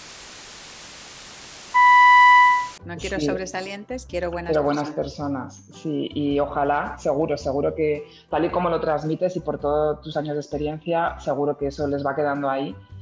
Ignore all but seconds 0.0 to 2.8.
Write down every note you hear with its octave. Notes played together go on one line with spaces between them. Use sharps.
B5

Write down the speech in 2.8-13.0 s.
No quiero sobresalientes, quiero buenas quiero buenas personas, sí. Y ojalá, seguro, seguro que tal y como lo transmites y por todos tus años de experiencia, seguro que eso les va quedando ahí